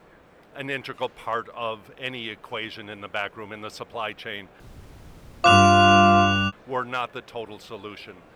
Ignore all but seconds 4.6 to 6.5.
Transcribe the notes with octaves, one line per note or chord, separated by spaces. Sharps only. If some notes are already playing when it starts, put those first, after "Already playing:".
G2 F4 D6 F#6 F7